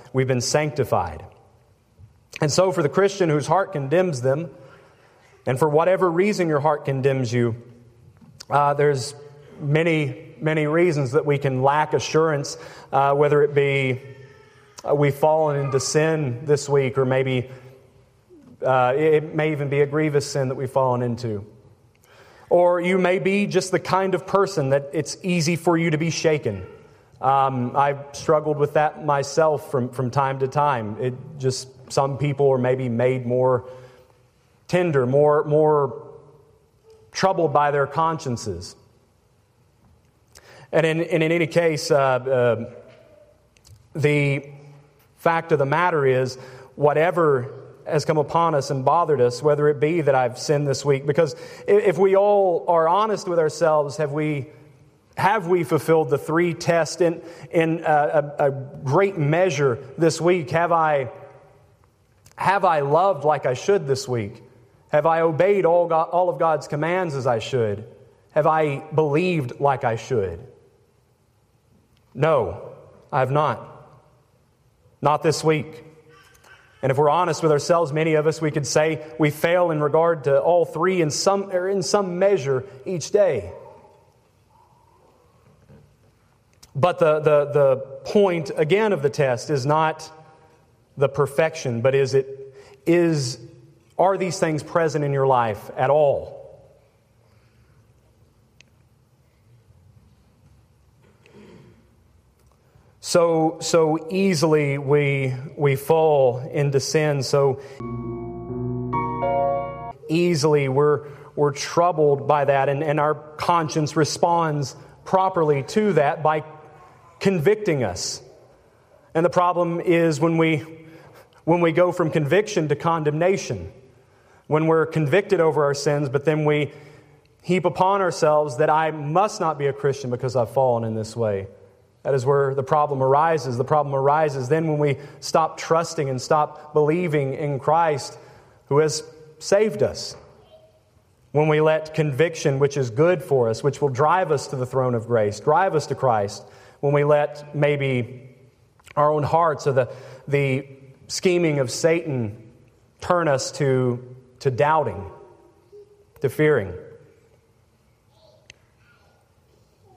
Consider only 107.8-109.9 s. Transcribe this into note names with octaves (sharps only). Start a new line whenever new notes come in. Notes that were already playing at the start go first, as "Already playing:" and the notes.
Already playing: B1 A#2 C#6
F3
B1
D#3 A#5 C#6
C#5 F5